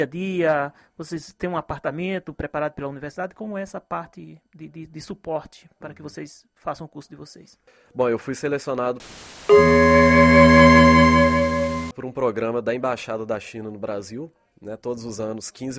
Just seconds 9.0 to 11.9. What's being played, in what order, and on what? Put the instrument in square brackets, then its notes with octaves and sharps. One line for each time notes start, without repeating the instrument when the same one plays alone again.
[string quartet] E2 C6 [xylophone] G#4 [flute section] C#5